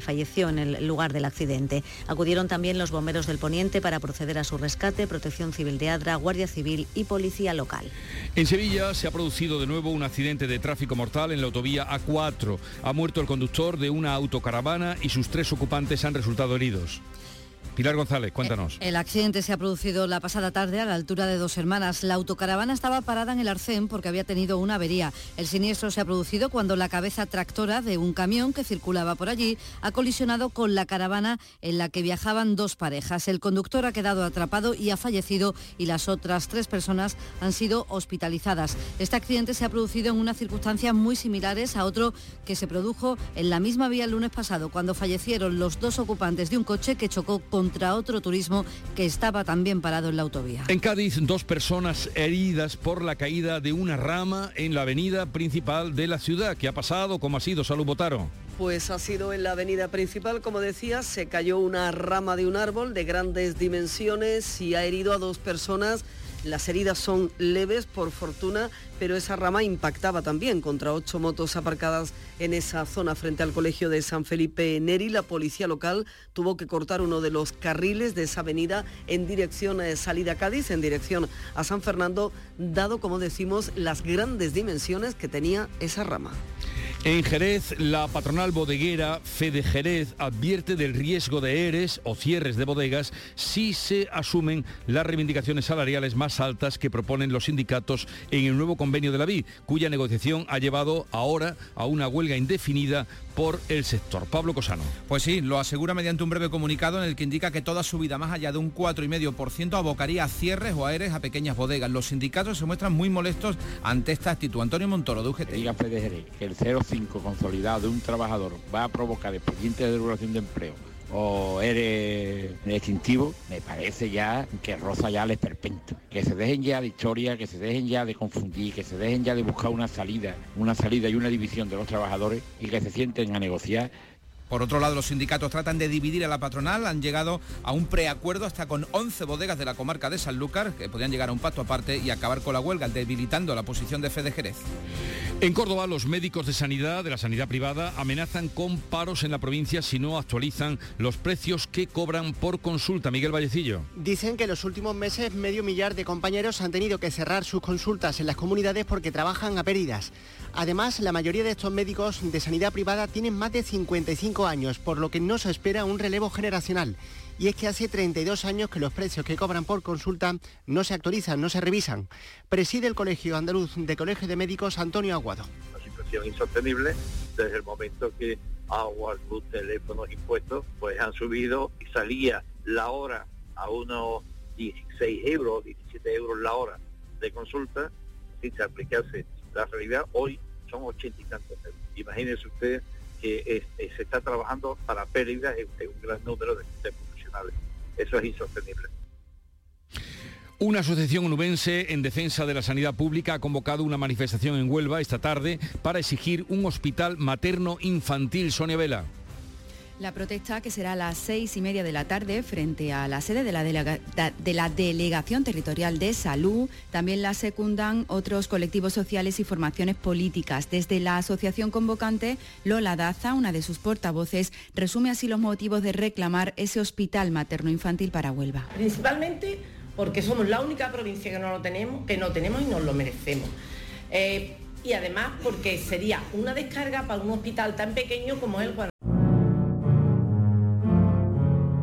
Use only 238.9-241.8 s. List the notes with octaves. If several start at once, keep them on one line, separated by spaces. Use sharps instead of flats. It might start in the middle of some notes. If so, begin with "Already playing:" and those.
A#1 F2 B2 D3 F#3
F#2 A#2 D3 F#3 G#3
G#2
C2 G2 F3 A3
F2 C#3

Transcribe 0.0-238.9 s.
y falleció en el lugar del accidente. Acudieron también los bomberos del Poniente para proceder a su rescate, Protección Civil de Adra, Guardia Civil y Policía Local. En Sevilla se ha producido de nuevo un accidente de tráfico mortal en la autovía A4. Ha muerto el conductor de una autocaravana y sus tres ocupantes han resultado heridos. Pilar González, cuéntanos. El accidente se ha producido la pasada tarde a la altura de dos hermanas. La autocaravana estaba parada en el arcén porque había tenido una avería. El siniestro se ha producido cuando la cabeza tractora de un camión que circulaba por allí ha colisionado con la caravana en la que viajaban dos parejas. El conductor ha quedado atrapado y ha fallecido y las otras tres personas han sido hospitalizadas. Este accidente se ha producido en unas circunstancias muy similares a otro que se produjo en la misma vía el lunes pasado, cuando fallecieron los dos ocupantes de un coche que chocó contra otro turismo que estaba también parado en la autovía. En Cádiz, dos personas heridas por la caída de una rama en la avenida principal de la ciudad. ¿Qué ha pasado? ¿Cómo ha sido? Salud Botaro. Pues ha sido en la avenida principal, como decía, se cayó una rama de un árbol de grandes dimensiones y ha herido a dos personas las heridas son leves, por fortuna, pero esa rama impactaba también contra ocho motos aparcadas en esa zona frente al colegio de San Felipe Neri. La policía local tuvo que cortar uno de los carriles de esa avenida en dirección a salida Cádiz, en dirección a San Fernando, dado, como decimos, las grandes dimensiones que tenía esa rama. En Jerez, la patronal bodeguera Fede Jerez advierte del riesgo de ERES o cierres de bodegas si se asumen las reivindicaciones salariales más altas que proponen los sindicatos en el nuevo convenio de la VI, cuya negociación ha llevado ahora a una huelga indefinida por el sector. Pablo Cosano. Pues sí, lo asegura mediante un breve comunicado en el que indica que toda subida más allá de un 4,5% abocaría a cierres o a ERES a pequeñas bodegas. Los sindicatos se muestran muy molestos ante esta actitud. Antonio Montoro, de UGT. Diga Fede Jerez que el 0,5 consolidado de un trabajador va a provocar expediente de regulación de empleo o eres extintivo, me parece ya que roza ya el esperpento. Que se dejen ya de historia, que se dejen ya de confundir, que se dejen ya de buscar una salida, una salida y una división de los trabajadores y que se sienten a negociar por otro lado, los sindicatos tratan de dividir a la patronal, han llegado a un preacuerdo hasta con 11 bodegas de la comarca de Sanlúcar, que podían llegar a un pacto aparte y acabar con la huelga, debilitando la posición de Fede Jerez. En Córdoba, los médicos de sanidad, de la sanidad privada, amenazan con paros en la provincia si no actualizan los precios que cobran por consulta. Miguel Vallecillo. Dicen que en los últimos meses medio millar de compañeros han tenido que cerrar sus consultas en las comunidades porque trabajan a pérdidas. Además, la mayoría de estos médicos de sanidad privada tienen más de 55 años, por lo que no se espera un relevo generacional. Y es que hace 32 años que los precios que cobran por consulta no se actualizan, no se revisan. Preside el Colegio Andaluz de Colegio de Médicos Antonio Aguado. Una situación insostenible desde el momento que agua, luz, teléfonos, impuestos, pues han subido y salía la hora a unos 16 euros, 17 euros la hora de consulta, sin aplicarse la realidad hoy son ochenta y tantos euros. Imagínense usted que se está trabajando para pérdidas en, un gran número de, profesionales. Eso es insostenible. Una asociación nubense en defensa de la sanidad pública ha convocado una manifestación en Huelva esta tarde para exigir un hospital materno infantil. Sonia Vela. La protesta, que será a las seis y media de la tarde frente a la sede de la, de la, Delegación Territorial de Salud, también la secundan otros colectivos sociales y formaciones políticas. Desde la asociación convocante, Lola Daza, una de sus portavoces, resume así los motivos de reclamar ese hospital materno-infantil para Huelva. Principalmente porque somos la única provincia que no lo tenemos, que no tenemos y nos lo merecemos. Eh, y además porque sería una descarga para un hospital tan pequeño como el Juan